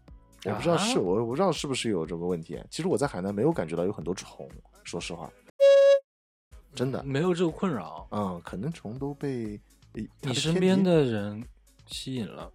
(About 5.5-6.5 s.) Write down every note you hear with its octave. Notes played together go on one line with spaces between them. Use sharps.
C#5